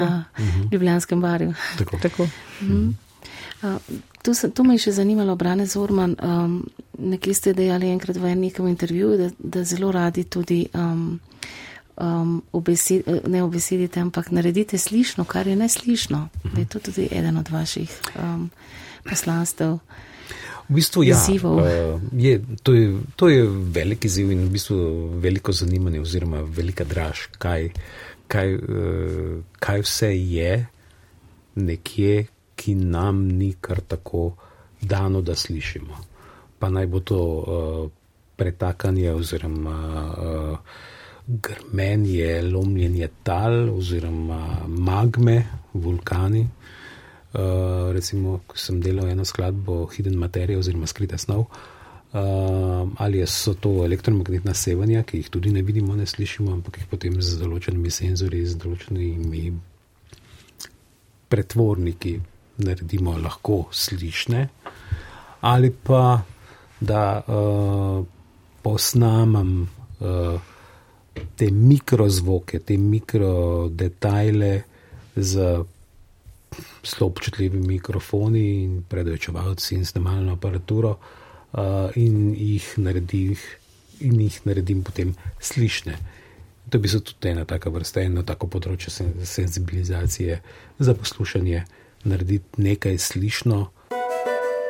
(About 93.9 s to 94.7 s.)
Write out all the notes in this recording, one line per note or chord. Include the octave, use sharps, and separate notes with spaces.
B4 F#5
E5
B4 D5
D5